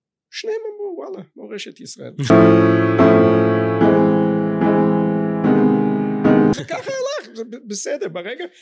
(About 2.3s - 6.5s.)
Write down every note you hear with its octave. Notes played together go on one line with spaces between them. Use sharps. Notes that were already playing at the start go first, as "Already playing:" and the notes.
Already playing: A2 F3 A3 C#4 E4
A2 F3 A3 C#4 E4
E3 G#3 C4
E3 G#3 C4
C3 D#3 G#3 B3
C3 D#3 G#3 B3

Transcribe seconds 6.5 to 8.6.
ככה הלך זה בסדר. ברגע